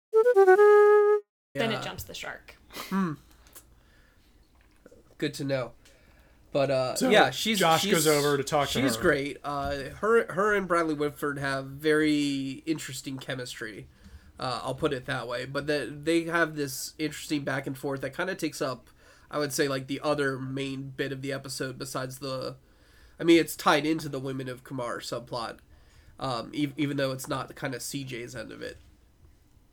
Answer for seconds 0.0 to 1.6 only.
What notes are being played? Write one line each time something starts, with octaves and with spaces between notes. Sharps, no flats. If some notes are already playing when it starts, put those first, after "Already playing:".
A4
B4
G4
F#4
G#4